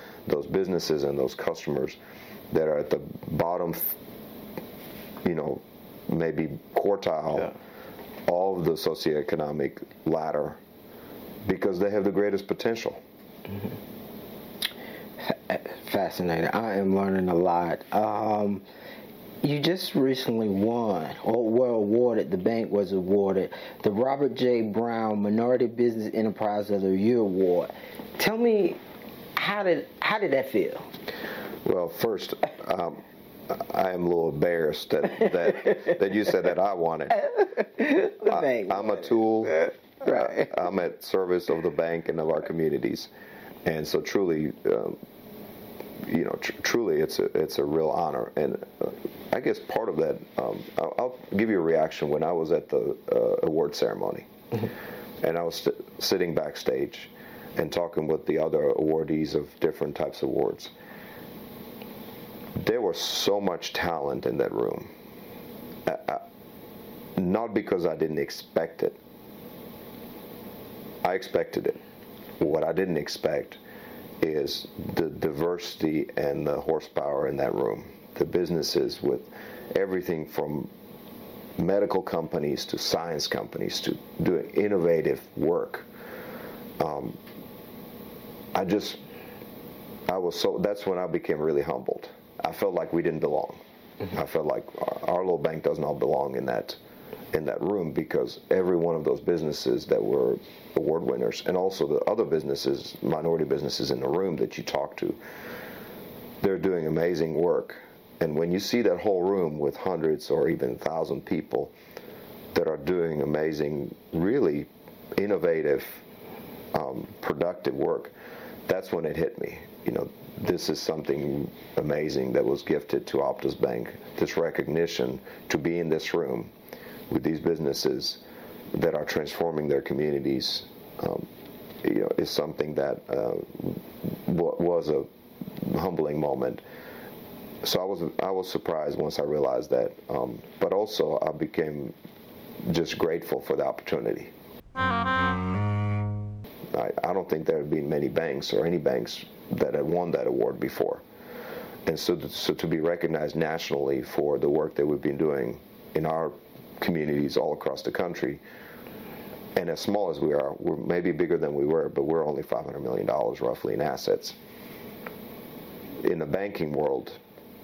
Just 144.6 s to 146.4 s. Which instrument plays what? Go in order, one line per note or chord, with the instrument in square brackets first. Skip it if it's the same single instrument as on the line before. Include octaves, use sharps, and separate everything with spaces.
[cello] F#2 [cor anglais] C4
[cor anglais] A#3
C4
[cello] F#2
G#2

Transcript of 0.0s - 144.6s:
those businesses and those customers that are at the bottom, you know, maybe quartile yeah of the socioeconomic ladder because they have the greatest potential. Mm-hmm. Fascinating. I am learning a lot. Um, you just recently won, or were awarded, the bank was awarded the Robert J. Brown Minority Business Enterprise of the Year Award. Tell me, how did how did that feel? Well, first, um, I am a little embarrassed that that, that you said that I it. I, am a tool. Right. I, am at service of the bank and of our communities, and so truly, um, you know, tr- truly, it's a it's a real honor. And uh, I guess part of that, um, I'll, I'll, give you a reaction when I was at the uh, award ceremony, mm-hmm. and I was st- sitting backstage and talking with the other awardees of different types of awards there was so much talent in that room. Not because I didn't expect it. I expected it. What I didn't expect is the diversity and the horsepower in that room. The businesses with everything from medical companies to science companies to doing innovative work. Um, I just, I was so, that's when I became really humbled I felt like we didn't belong. Mm-hmm. I felt like our, our, little bank does not belong in that in that room because every one of those businesses that were award winners, and also the other businesses, minority businesses in the room that you talk to, they're doing amazing work. And when you see that whole room with hundreds or even thousand people that are doing amazing, really innovative, um, productive work, that's when it hit me. You know, this is something amazing that was gifted to Optus Bank. This recognition to be in this room with these businesses that are transforming their communities, um, you know, is something that uh, was a humbling moment. so I was I was surprised once I realized that, um, but also I became just grateful for the opportunity.